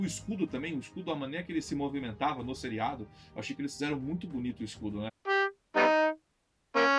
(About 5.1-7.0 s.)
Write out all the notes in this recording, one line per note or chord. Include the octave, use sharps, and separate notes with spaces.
G4
G3 B3 D#4
A#3 C#4